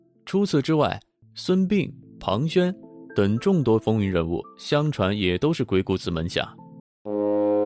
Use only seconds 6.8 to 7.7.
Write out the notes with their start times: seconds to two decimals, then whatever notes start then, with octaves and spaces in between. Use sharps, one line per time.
7.06 G#2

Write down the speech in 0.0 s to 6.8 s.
除此之外，孙膑、庞涓等众多风云人物，相传也都是鬼谷子门下。